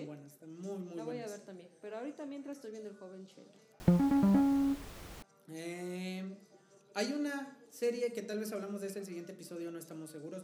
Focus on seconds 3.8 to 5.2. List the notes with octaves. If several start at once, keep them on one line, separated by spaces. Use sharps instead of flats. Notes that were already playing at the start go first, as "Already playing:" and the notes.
F3
C#4
C#4
G3
C#4